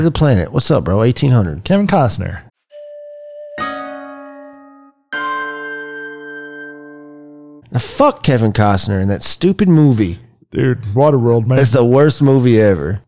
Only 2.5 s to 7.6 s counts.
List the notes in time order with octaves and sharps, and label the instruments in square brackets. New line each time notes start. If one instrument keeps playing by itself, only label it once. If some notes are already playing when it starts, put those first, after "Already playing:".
[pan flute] D5
[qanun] C#4 D#5 F#5 [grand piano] D#6 A#6
[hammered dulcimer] D3 F5 C6 [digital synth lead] G6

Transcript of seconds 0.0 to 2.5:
the planet. What's up, bro? 1800. Kevin Costner.